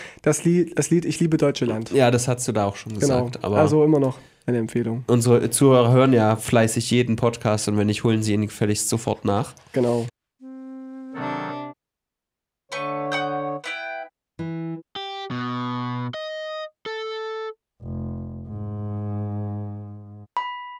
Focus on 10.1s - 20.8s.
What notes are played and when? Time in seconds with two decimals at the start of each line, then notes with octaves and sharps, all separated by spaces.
10.40 C4
11.14 C3 D#3 F#3 D4 A4
12.72 D3 A3 B4 C#5 C#6
13.12 F#5 D#6 G6
13.64 B3 E4 G5
14.39 E3
14.96 G4
15.31 B2
16.14 D#5
16.86 A4
17.83 F1
18.48 G#2
20.37 B5